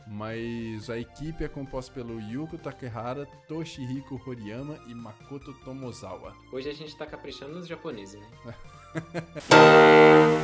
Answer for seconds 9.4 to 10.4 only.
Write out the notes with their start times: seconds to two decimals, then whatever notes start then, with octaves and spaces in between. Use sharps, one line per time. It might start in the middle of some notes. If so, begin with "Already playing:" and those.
9.51 D#2 D#3 A#4 A5